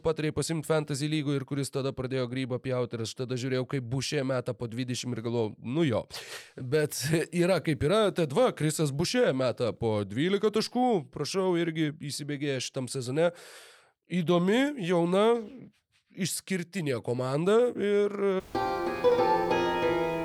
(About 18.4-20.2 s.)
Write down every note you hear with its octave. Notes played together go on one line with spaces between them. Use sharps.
F3 F4 G4
E2 F#4 G#4
B4
A#4
F3 G4 A4
F2 G#4 A#4
E3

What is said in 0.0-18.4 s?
patarėjai pasimti fantasy lygų ir kuris tada pradėjo grybą pjauti ir aš tada žiūrėjau, kaip bušė meta po 20 ir galvojau, nu jo. Bet yra kaip yra, tad va, Krisas bušė meta po 12 taškų, prašau, irgi įsibėgėja šitam sezone. Įdomi, jauna, išskirtinė komanda ir